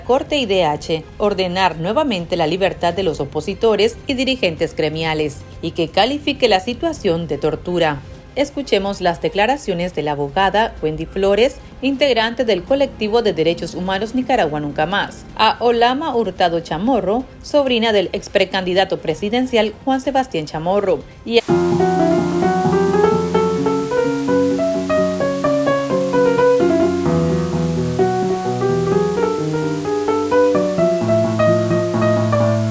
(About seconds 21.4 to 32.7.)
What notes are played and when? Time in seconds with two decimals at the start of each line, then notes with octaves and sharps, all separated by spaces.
21.48 F2 F4
21.72 F2
21.80 F#4
21.96 D3 E4
22.11 F4
22.18 F2
22.32 F4
22.42 F#3 F#4
22.65 F2
22.72 G4
22.88 F#3
22.93 G#4
23.04 A4
23.12 F2
23.34 F#3 A4
23.58 C#3
23.66 A4
23.81 C#3
23.91 B4
23.97 A#4
24.04 C#3
24.28 F#2 B4
24.51 F#2
24.58 E5
24.74 F#2
24.90 D#5
24.97 F#3
25.20 C#3 C#5
25.43 C#3 D5
25.67 C#3 C#5
25.90 F#3 C5
26.13 C#3 B4
26.26 A#4
26.36 C#3 B4
26.60 F#2 F4
26.70 E4
26.80 F#2 F4
27.06 E2
27.29 F#3
27.53 E2
27.76 B2
27.99 F#3 F#4
28.22 F#3
28.30 F#4
28.45 B2
28.61 G4
28.69 E2
28.86 G4
28.92 F#3 G#4
29.15 G2 A#4
29.23 A4
29.38 D#3
29.53 A#4
29.62 G2
29.85 G2 G#4
30.08 G2 A4
30.31 G2 B4
30.54 F#3 D5
30.78 F3 E5
31.01 A2
31.08 E5
31.24 A2
31.39 D#5
31.47 F3
31.70 F3 D#5
31.94 A2
32.01 D#5
32.17 A2
32.32 D5
32.40 A2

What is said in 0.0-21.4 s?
Corte IDH ordenar nuevamente la libertad de los opositores y dirigentes gremiales y que califique la situación de tortura. Escuchemos las declaraciones de la abogada Wendy Flores, integrante del colectivo de derechos humanos Nicaragua Nunca Más, a Olama Hurtado Chamorro, sobrina del ex precandidato presidencial Juan Sebastián Chamorro, y